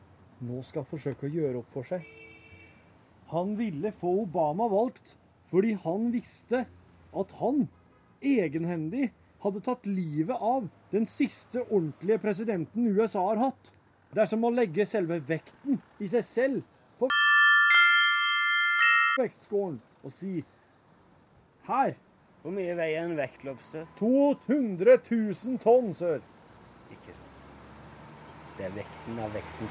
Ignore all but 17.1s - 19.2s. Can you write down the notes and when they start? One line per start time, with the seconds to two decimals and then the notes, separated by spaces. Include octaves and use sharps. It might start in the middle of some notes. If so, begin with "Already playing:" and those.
Already playing: D6 F6 A6
17.70 F6 A6 C7
18.79 E6 A#6 E7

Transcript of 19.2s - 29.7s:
vektskålen og si Her Hvor mye veier en vektlobster? 200 000 tonn, sør. Ikke sant. Det er vekten av vekten